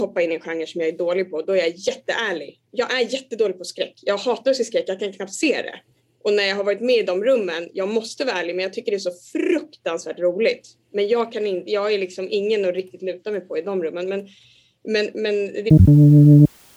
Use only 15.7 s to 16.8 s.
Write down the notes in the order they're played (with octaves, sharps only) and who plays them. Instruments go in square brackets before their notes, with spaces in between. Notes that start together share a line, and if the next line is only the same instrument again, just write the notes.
[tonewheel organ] D#3
F#2
D3